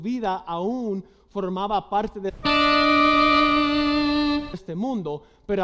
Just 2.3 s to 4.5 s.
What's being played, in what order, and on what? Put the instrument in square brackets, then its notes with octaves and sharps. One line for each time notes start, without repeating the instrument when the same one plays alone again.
[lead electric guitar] D4 [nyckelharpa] D#5 D6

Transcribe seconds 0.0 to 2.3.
vida aún formaba parte de